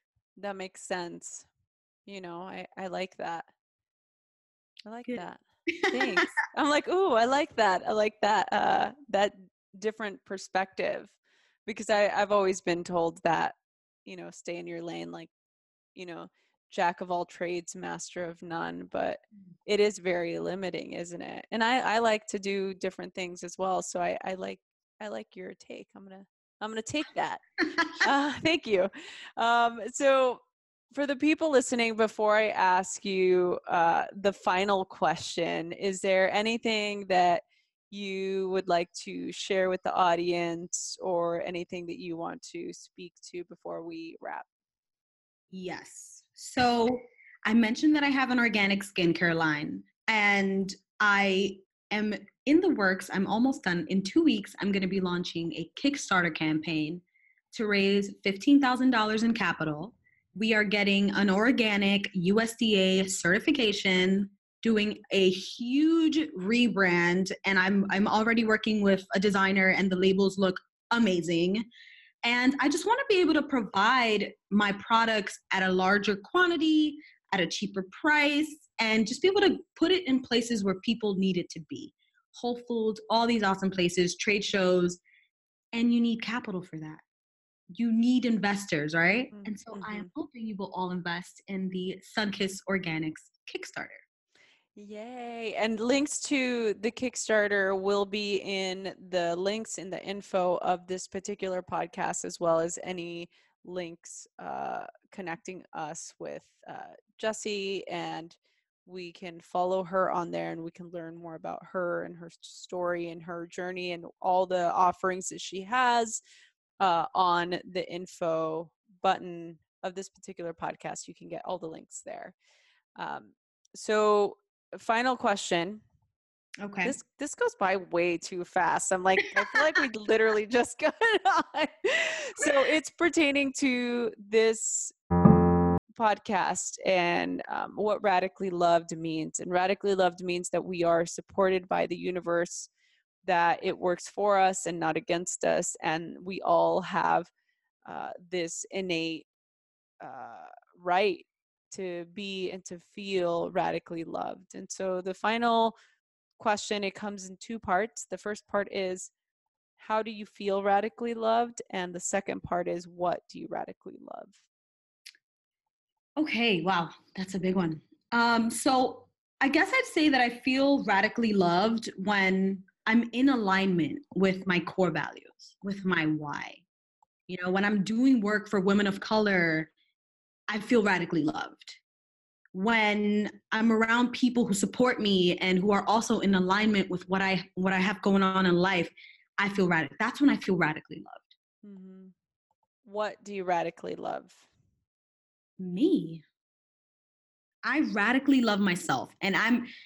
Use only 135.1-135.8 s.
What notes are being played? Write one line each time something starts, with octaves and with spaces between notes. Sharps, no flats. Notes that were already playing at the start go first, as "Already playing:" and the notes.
Already playing: F2
F2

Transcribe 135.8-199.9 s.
podcast and um, what radically loved means. And radically loved means that we are supported by the universe, that it works for us and not against us, and we all have uh, this innate uh, right to be and to feel radically loved. And so the final question it comes in two parts. The first part is how do you feel radically loved and the second part is what do you radically love? Okay, wow, that's a big one. Um so I guess I'd say that I feel radically loved when I'm in alignment with my core values, with my why. You know, when I'm doing work for women of color, I feel radically loved. When I'm around people who support me and who are also in alignment with what I what I have going on in life, I feel radical. That's when I feel radically loved. Mm-hmm. What do you radically love? Me. I radically love myself, and I'm